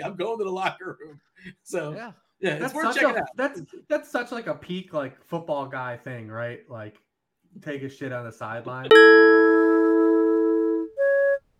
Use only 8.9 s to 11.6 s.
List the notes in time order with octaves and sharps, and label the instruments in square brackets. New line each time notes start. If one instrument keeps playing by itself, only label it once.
[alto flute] E4 [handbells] A4 G#6
[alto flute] C#5